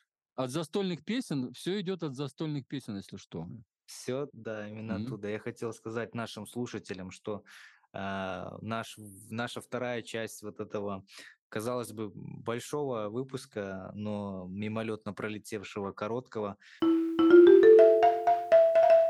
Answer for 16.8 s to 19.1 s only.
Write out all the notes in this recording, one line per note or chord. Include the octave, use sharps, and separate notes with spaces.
E4
E4
F4
G4
A4
E5
F5
F5
E5
E5
F5
E5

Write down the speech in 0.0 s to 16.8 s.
от застольных песен, все идет от застольных песен, если что. Все, да, именно Мгм. оттуда. Я хотел сказать нашим слушателям, что а, наш, наша вторая часть вот этого, казалось бы, большого выпуска, но мимолетно пролетевшего короткого,